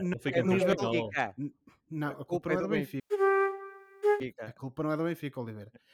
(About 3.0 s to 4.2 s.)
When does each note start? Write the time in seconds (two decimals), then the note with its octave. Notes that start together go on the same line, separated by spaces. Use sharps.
3.11 G#4
3.18 G4
4.03 G#4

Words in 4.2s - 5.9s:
Benfica. A culpa não é do Benfica, Oliveira.